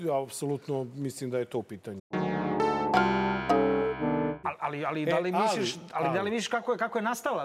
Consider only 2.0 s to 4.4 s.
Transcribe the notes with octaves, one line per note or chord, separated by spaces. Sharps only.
D2 G#2 D#3 F#3
A4 A5
C2 G3 F4 F#4 F5 F#5 F6
G3 C#4 D#4 A4 F5
D#3 B3 D4 A4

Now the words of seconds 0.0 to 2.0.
apsolutno mislim da je to u pitanju.